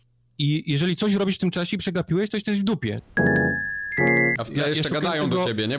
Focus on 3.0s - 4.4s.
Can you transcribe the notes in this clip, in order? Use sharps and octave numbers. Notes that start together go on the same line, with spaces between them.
F2 C#3 E3 G3 A#3 G#6
A6
G#6
C7
C#3 F3 A#3 C#4 B6
C7
B6